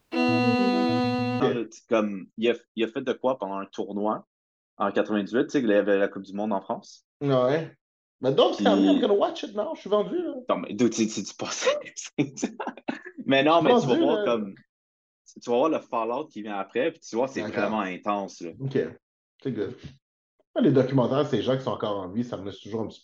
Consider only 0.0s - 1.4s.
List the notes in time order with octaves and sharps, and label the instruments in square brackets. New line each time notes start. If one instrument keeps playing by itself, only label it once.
[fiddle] B3 [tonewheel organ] E4
[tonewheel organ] A#2
A#3
G3
E4
A#2
A#2
A#2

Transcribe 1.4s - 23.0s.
Là. Comme, il a, il a fait de quoi pendant un tournoi en 98, tu sais, il y avait la Coupe du Monde en France. Ouais. Mais donc, c'est Puis- I'm gonna watch it now, je suis vendu, là. Non, mais d'où tu, tu, tu passes. mais non, mais tu vas voir là. comme. Tu vas voir le fallout qui vient après, puis tu vois, c'est vraiment intense. Là. Ok, c'est good. Les documentaires, ces gens qui sont encore en vie, ça me laisse toujours un petit